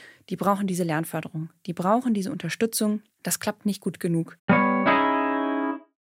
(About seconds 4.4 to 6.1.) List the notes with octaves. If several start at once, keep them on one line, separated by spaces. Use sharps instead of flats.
G3 B3 C#5
C#4 D#4 E4 G#4 D#5